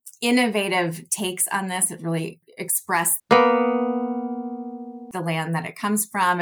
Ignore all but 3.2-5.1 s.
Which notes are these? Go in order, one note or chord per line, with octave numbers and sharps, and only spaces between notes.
A#3 B3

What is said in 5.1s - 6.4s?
the land that it comes from